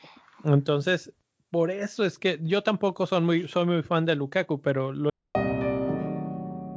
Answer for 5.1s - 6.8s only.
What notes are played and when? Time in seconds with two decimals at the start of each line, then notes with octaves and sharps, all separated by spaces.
5.35 C2 A#2 G3 D#5
5.61 D5
5.88 D#3 F#3 A3